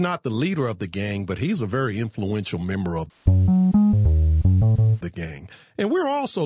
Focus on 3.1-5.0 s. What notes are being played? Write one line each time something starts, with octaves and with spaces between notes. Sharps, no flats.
F#2
F#3
G#3
G#2
D#2
F#2
A2
A2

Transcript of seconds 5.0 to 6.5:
the gang. And we're also